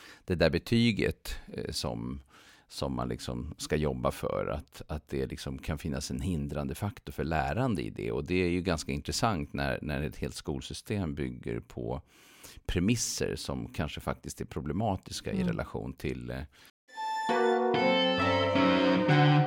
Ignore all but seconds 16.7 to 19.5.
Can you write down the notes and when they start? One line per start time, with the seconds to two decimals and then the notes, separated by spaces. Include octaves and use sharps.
16.92 A5 A6
17.29 A#3 F#4 B4
17.75 F#3 C4 A4
18.18 G2 C#4 C5 D5 E5 A#5
18.56 F#3 C#4 D#4 C5
19.09 D3 F#4 F#5 G5